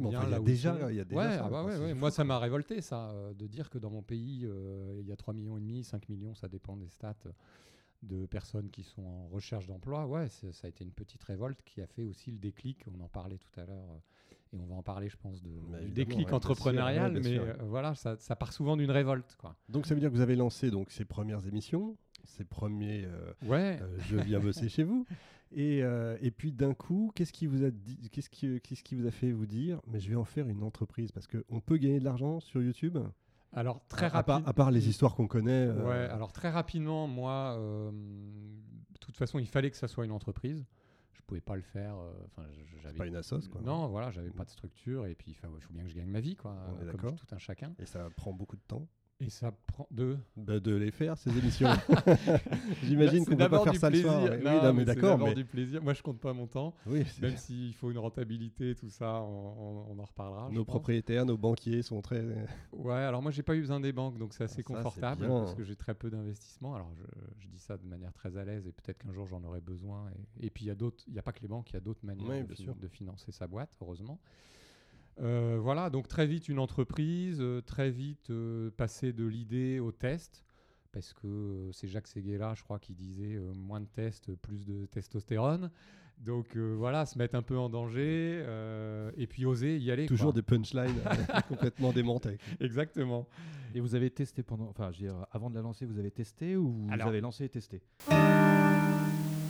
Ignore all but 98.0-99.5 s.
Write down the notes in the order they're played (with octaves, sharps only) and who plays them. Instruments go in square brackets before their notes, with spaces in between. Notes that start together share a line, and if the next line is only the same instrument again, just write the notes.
[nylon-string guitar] D#3 D#5 [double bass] G3 D4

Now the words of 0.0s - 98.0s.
Oui, mais bien enfin, il y a là où déjà- ils sont. il y a déjà ouais, ça, ah bah fou, Moi, ça m'a révolté, ça, euh, de dire que dans mon pays, euh, il y a 3 millions et demi, 5 millions, ça dépend des stats, euh, de personnes qui sont en recherche d'emploi. Ouais, c'est- ça a été une petite révolte qui a fait aussi le déclic. On en parlait tout à l'heure, euh, et on va en parler, je pense, de, Mais du déclic ouais, bien sûr, entrepreneurial. mais sûr. euh, voilà, ça, ça part souvent d'une révolte, quoi. Donc ça veut dire que vous avez lancé donc ces premières émissions, ces premiers euh, Ouais. euh, je viens bosser chez vous. Et, euh, et puis d'un coup, qu'est-ce qui vous a dit, qu'est-ce qui, qu'est-ce qui vous a fait vous dire, mais je vais en faire une entreprise parce que on peut gagner de l'argent sur YouTube? Alors, très à, part, rapide. à part les histoires qu'on connaît. euh, Ouais, alors très rapidement, moi, euh, de toute façon, il fallait que ça soit une entreprise. Je pouvais pas le faire. euh, Enfin, j'avais pas une assoce, quoi. Non, voilà, j'avais pas de structure et puis il faut, bien que je gagne ma vie, quoi, euh, comme tout un chacun. Et ça prend beaucoup de temps Et ça prend deux. bah, de les faire ces émissions. J'imagine qu'on peut pas faire ça le soir. Oui, Non, non, mais d'accord, mais du plaisir. Moi, je compte pas mon temps, oui, même s'il faut une rentabilité, tout ça, on, en reparlera. nos propriétaires, nos banquiers sont très. Ouais, alors moi j'ai pas eu besoin des banques, donc c'est assez Ah, confortable parce que j'ai très peu d'investissement. Alors je, je dis ça de manière très à l'aise et peut-être qu'un jour j'en aurai besoin. Et, et puis il y a d'autres, il y a pas que les banques, il y a d'autres manières Oui, de, bien fin- sûr. de financer sa boîte, heureusement. Euh, voilà, donc très vite une entreprise, euh, très vite euh, passer de l'idée au test. Parce que c'est Jacques Seguela, je crois, qui disait euh, moins de tests, plus de testostérone. Donc euh, voilà, se mettre un peu en danger euh, et puis oser y aller. Toujours quoi. des punchlines complètement démontés. Exactement. Et vous avez testé pendant. Enfin, je veux dire, avant de la lancer, vous avez testé ou vous Alors- avez lancé et testé?